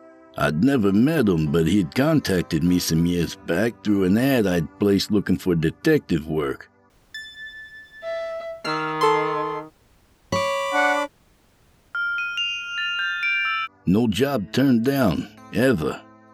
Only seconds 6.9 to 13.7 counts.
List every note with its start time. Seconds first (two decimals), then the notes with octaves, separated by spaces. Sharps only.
7.14 A6
8.03 E5
8.65 D#3 E6 F6 C7
9.01 A4 C6
10.32 C#5 B5 D6
10.73 D4 F#5
11.95 F6
12.18 D#7
12.37 F7
12.78 A6
12.99 G6
13.23 D7
13.45 E6